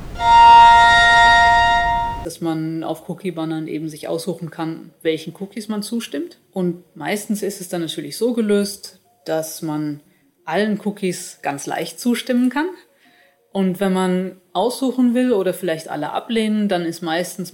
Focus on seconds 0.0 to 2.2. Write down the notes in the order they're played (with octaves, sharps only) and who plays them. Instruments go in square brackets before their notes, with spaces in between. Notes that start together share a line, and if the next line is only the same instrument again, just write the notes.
[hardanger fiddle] F5 A#5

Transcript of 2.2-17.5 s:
dass man auf Cookie-Bannern eben sich aussuchen kann, welchen Cookies man zustimmt. Und meistens ist es dann natürlich so gelöst, dass man allen Cookies ganz leicht zustimmen kann. Und wenn man aussuchen will oder vielleicht alle ablehnen, dann ist meistens